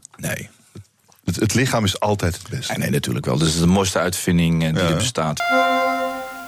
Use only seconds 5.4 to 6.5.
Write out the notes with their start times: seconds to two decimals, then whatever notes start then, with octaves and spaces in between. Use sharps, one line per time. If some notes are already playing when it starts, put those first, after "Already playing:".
Already playing: F5
5.51 C4
5.69 C4
5.87 C4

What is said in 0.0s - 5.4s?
Nee. Het, het lichaam is altijd het beste. Nee, nee, natuurlijk wel. Dat is de mooiste uitvinding eh, die Ja. er bestaat.